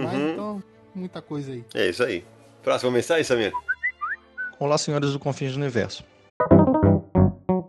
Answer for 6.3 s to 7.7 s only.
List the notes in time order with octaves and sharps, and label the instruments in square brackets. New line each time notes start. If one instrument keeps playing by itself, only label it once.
[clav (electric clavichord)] B4 D#5
G2 E3 G3 C4 E4
D#4
C4
D#4
G2 E3 G3
G1 F#2 F#3
F#3